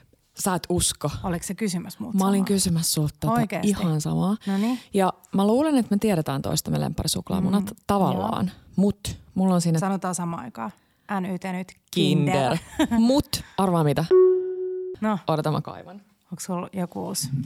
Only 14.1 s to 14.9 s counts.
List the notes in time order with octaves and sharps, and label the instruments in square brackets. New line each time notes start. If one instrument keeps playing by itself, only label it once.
[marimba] F#4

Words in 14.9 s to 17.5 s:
No. Odota mä kaivan. Onko sulla joku uusi